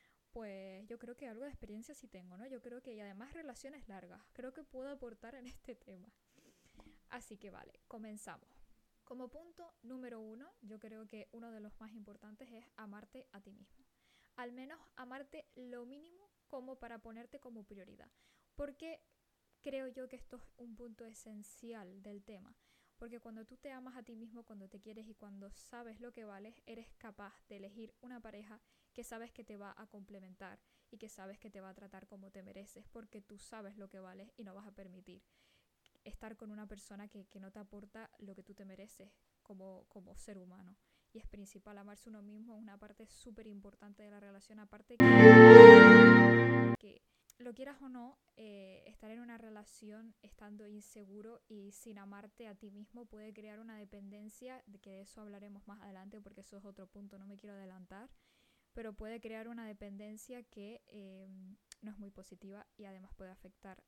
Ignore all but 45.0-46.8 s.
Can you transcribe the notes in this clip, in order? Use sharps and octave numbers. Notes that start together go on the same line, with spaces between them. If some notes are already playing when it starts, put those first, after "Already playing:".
Already playing: A#2 G3 C4
A4
A#4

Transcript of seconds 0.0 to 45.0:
pues yo creo que algo de experiencia sí tengo, ¿no? Yo creo que, y además relaciones largas, creo que puedo aportar en este tema. Así que vale, comenzamos. Como punto número uno, yo creo que uno de los más importantes es amarte a ti mismo. Al menos amarte lo mínimo como para ponerte como prioridad. Porque creo yo que esto es un punto esencial del tema. Porque cuando tú te amas a ti mismo, cuando te quieres y cuando sabes lo que vales, eres capaz de elegir una pareja que sabes que te va a complementar y que sabes que te va a tratar como te mereces, porque tú sabes lo que vales y no vas a permitir estar con una persona que, que no te aporta lo que tú te mereces como, como ser humano. Y es principal, amarse uno mismo es una parte súper importante de la relación, aparte